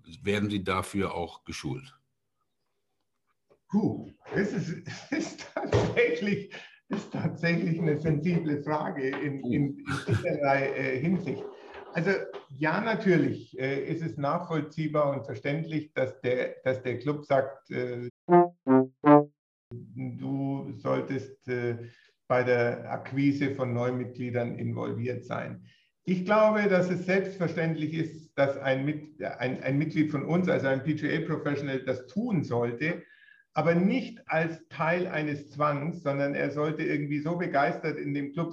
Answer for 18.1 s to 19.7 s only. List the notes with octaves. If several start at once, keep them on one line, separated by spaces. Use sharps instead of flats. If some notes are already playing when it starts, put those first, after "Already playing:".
F3
C3
D3